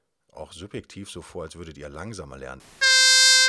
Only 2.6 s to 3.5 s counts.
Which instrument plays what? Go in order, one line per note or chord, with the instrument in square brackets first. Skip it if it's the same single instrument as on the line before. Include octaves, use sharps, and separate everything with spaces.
[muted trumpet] C5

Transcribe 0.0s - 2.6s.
auch subjektiv so vor, als würdet ihr langsamer lernen.